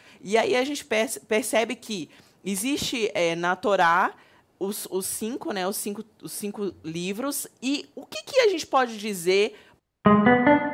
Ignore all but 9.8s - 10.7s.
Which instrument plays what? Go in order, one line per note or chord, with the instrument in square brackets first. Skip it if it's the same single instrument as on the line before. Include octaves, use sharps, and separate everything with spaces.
[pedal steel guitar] G#3
B3
D4